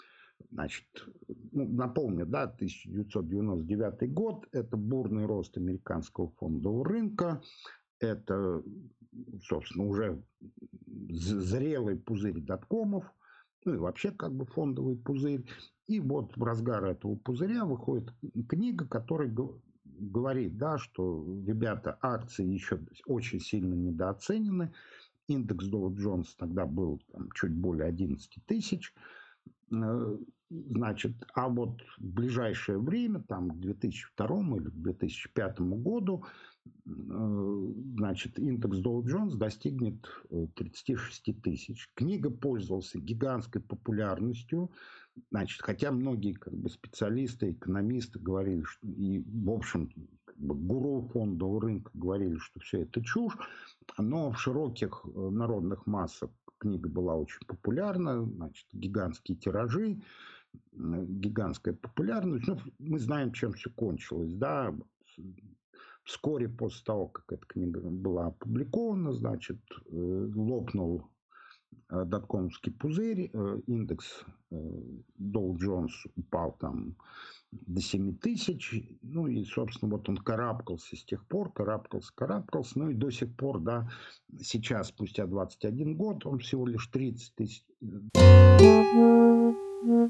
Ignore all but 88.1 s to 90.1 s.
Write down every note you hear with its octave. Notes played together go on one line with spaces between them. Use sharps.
F#2 B3 C5
A3 G4 G#5
A#3
A#3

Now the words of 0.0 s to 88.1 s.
Значит, ну, напомню, да, 1999 год– это бурный рост американского фондового рынка, это, собственно, уже зрелый пузырь доткомов, ну и вообще как бы фондовый пузырь. И вот в разгар этого пузыря выходит книга, которая говорит, да, что, ребята, акции еще очень сильно недооценены. Индекс Dow Jones тогда был там, чуть более 11 тысяч. Э, значит, а вот в ближайшее время, там, к 2002 или к 2005 году, э, значит, индекс Dow Jones достигнет 36 э, тысяч. Книга пользовалась гигантской популярностью, значит, хотя многие как бы, специалисты, экономисты говорили, что, и, в общем, как бы, гуру фондового рынка говорили, что все это чушь, но в широких народных массах книга была очень популярна, значит, гигантские тиражи, гигантская популярность. Ну, мы знаем, чем все кончилось, да. Вскоре после того, как эта книга была опубликована, значит, э, лопнул доткомский пузырь, э, индекс э, Dow Jones упал там до 7 тысяч, ну и, собственно, вот он карабкался с тех пор, карабкался, карабкался, ну и до сих пор, да, сейчас, спустя 21 год, он всего лишь 30 тысяч,